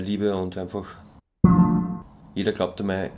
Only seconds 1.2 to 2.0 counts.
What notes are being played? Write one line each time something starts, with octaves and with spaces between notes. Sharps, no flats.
F3 F#3 A3 D4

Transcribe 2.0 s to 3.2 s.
jeder glaubt einmal,